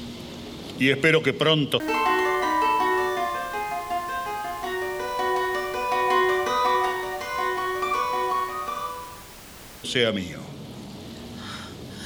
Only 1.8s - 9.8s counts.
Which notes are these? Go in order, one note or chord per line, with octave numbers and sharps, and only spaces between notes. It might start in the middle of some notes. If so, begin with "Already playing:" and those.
Already playing: D#4
A4
C6
F#4
C6
D5
D#4 B5
A4
F#4
D5
F4
C5
G#4
F4
F4
C5
G#4
F4
F#4 A#5
D5
B4
F#4
F#4
D5
B4
F#4
F#4 C6
D5 D6
B4 D#6
F#4 D6
F#4 A#5
D5
B4 C6
F#4
F#4 C#6
D5
D6
B4 C#6
F#4
F#4 C#6
D5 D#6
B4 D6